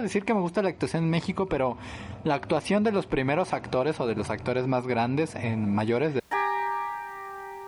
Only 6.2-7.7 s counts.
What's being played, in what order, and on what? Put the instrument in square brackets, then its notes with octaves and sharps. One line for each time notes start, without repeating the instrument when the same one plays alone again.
[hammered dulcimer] G4 G#5 A#5